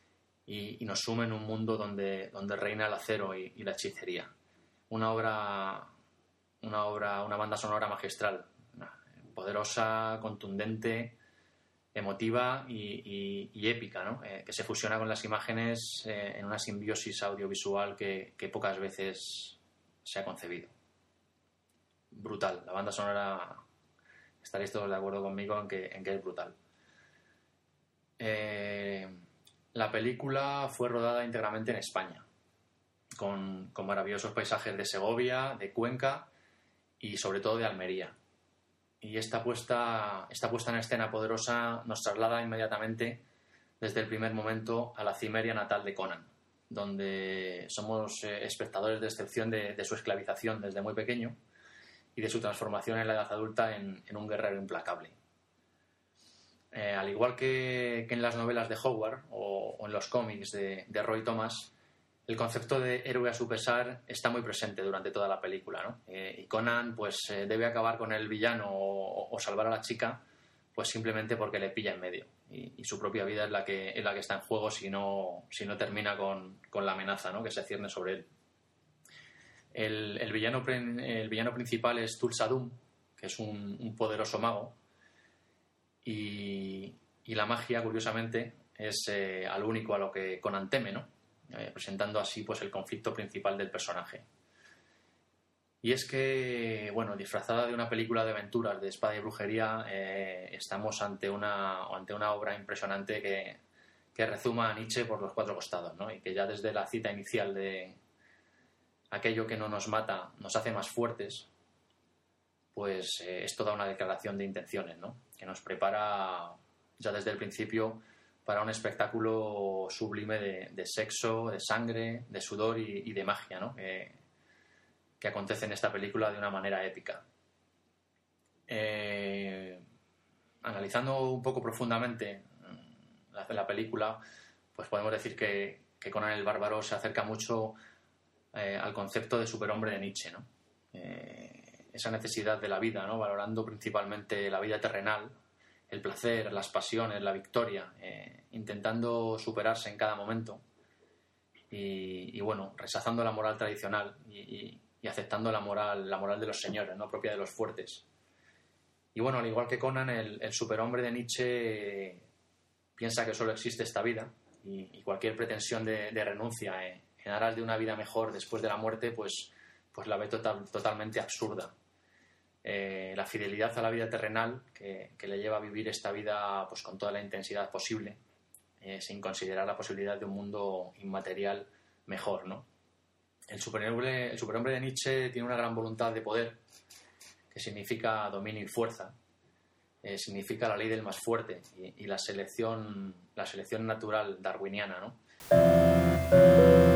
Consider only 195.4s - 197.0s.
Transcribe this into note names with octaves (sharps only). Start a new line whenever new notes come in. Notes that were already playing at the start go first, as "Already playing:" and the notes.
E2 C3 F3 D5 E5
E2 C3 F3 C#5
B4